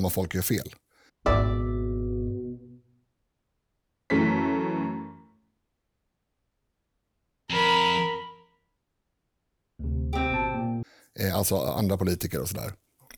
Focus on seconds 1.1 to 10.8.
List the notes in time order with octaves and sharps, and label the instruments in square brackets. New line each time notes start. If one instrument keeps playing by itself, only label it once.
[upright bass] G#1 G#2 [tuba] B2 [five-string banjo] D5 E5
[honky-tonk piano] F#2 E3 A3 B6
[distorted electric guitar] F2 [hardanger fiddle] A#4 B5
[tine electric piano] D2 C3
[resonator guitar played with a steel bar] C4 G4
[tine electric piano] G#1 B2 A5
A#2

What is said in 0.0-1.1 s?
om vad folk gör fel,